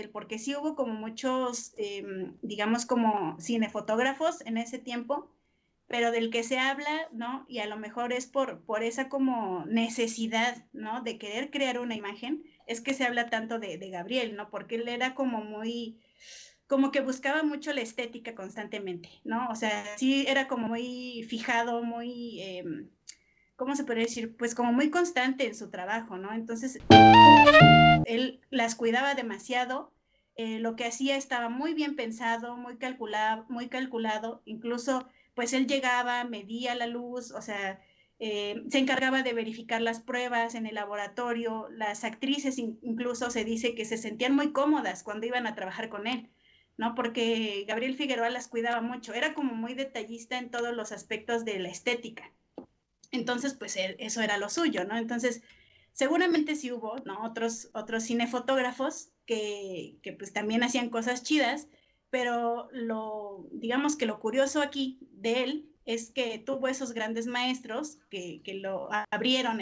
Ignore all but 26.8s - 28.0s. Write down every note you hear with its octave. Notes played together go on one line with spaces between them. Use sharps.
A2 G5
A#5
D4
A5
D5
D#5
D#2 F5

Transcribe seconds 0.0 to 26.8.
él, porque sí hubo como muchos, em, digamos, como cinefotógrafos en ese tiempo, pero del que se habla, ¿no? Y a lo mejor es por, por esa como necesidad, ¿no? De querer crear una imagen, es que se habla tanto de, Gabriel, ¿no? Porque él era como muy, como que buscaba mucho la estética constantemente, ¿no? O sea, sí era como muy fijado, muy... Em, ¿cómo se podría decir? Pues como muy constante en su trabajo, ¿no? Entonces